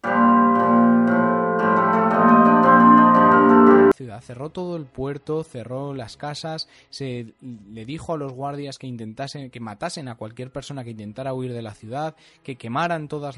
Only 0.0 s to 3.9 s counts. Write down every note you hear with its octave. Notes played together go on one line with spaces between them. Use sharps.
A#2 F3 G3 G4
A#2 F3
A2 F3
A2 F3 G3 G4
A3 A4
A3 A4
A#2 F3 D#4 D#5
D#4 D#5
D4 D5
A#2 F3 C4 C5
D4 D5
D#4 D#5
G2 F3 D4 D5
A#3 A#4
A3 A4
G2 F3 G3 G4